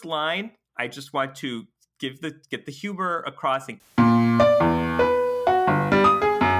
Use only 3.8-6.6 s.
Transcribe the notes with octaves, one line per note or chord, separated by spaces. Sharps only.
A#2
D5
E2
B4
F#4
G1
G3
D#6
G#4
F#2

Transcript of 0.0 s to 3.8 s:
line, I just want to give the get the humor across and